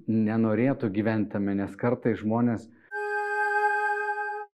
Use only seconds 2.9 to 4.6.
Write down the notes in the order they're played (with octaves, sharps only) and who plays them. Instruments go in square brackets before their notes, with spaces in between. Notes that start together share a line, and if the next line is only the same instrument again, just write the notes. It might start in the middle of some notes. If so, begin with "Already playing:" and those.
[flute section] G#4 G#5 G6